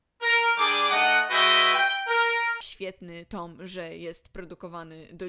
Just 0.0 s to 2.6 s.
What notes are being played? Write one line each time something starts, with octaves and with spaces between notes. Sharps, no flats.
A#4
G3 D4 G#4 D6
A3 D#4 D#5 F#5
G#3 F#4 B4 D#5 E5 G5
G5
A#4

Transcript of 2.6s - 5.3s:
świetny tom, że jest produkowany do